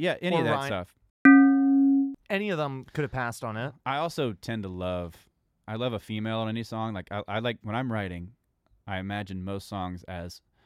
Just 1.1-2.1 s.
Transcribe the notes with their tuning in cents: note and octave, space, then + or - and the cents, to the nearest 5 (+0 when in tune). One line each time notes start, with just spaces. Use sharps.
C#4 -20